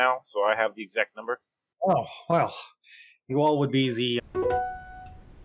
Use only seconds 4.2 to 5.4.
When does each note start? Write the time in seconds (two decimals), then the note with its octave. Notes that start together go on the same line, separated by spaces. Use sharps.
4.35 F#4
4.42 B4
4.50 F#5